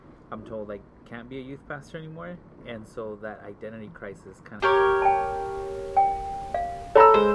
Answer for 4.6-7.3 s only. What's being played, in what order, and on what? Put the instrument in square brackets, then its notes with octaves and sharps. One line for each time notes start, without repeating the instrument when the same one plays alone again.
[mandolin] G4 A#4 C#5
[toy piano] G5 A5
G5
F5
[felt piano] A4 A#5 E6 [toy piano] C#5 B5
[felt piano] G#3 [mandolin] C5